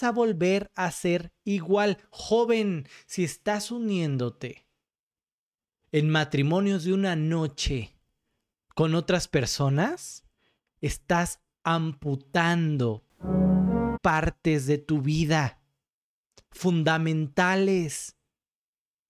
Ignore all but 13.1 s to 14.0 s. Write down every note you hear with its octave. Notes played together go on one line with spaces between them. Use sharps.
D#2 C#3 F#3
C#2 A#3